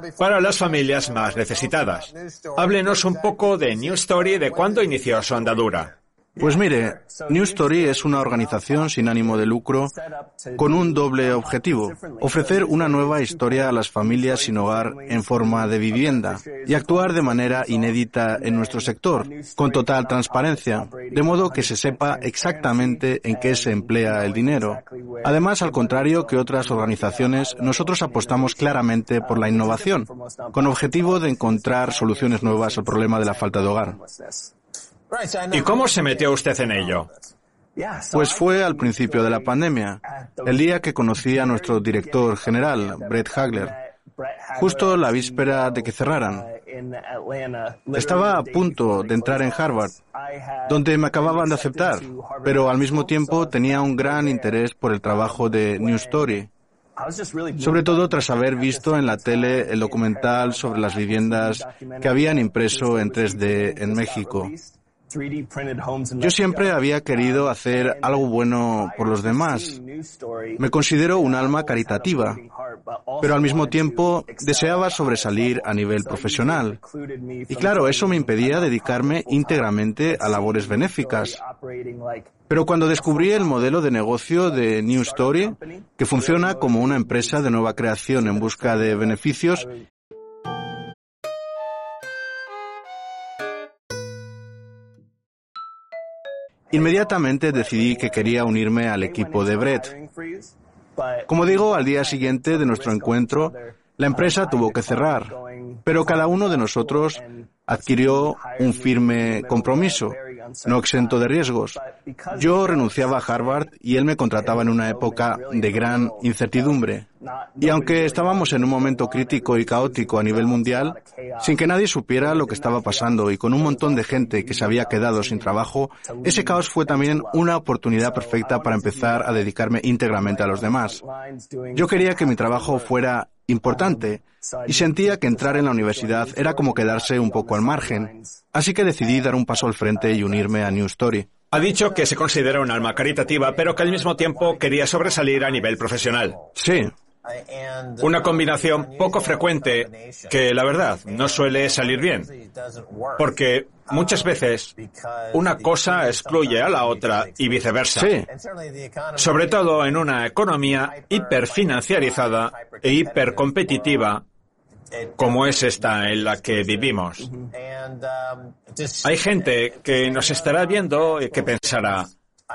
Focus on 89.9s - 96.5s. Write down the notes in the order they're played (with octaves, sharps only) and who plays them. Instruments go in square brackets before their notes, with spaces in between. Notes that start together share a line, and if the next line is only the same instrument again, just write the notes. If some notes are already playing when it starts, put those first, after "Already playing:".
[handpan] A4
[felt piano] F1 A#3 [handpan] B2 E3 [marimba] F#5 A5 D6 [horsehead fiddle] G5
[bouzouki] D#5
[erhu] A5
[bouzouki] C5 [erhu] G6
[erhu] G#4
F#5
[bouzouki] D4 G#4 D#5
[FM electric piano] A2 [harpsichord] B4
[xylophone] E6
E5
C#5